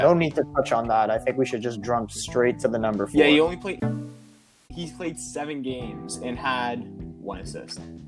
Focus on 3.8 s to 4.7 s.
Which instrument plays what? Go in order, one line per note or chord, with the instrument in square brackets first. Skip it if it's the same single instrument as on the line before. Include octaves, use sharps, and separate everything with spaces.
[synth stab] B2 A3 D4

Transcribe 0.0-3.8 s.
no need to touch on that. I think we should just jump straight to the number four. Yeah, he only played.